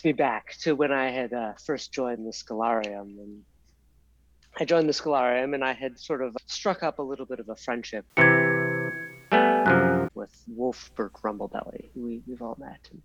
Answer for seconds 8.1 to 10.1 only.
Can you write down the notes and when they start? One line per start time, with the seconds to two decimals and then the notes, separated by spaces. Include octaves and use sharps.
8.17 C3 E3 G4 G#6 C#7
9.32 G3 A3 B3 G#5
9.66 F#2 C3 F3 F#6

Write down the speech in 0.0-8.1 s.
me back to when I had uh, first joined the Scholarium and I joined the Scholarium and I had sort of struck up a little bit of a friendship